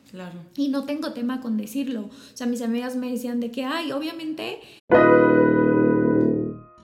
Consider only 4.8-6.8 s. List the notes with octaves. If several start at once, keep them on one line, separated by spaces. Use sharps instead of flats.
D#1 F4 B4 D#5